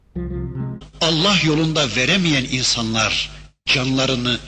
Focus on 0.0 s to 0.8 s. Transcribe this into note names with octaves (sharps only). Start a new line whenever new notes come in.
C2 F3
C3 F3
C3 G#3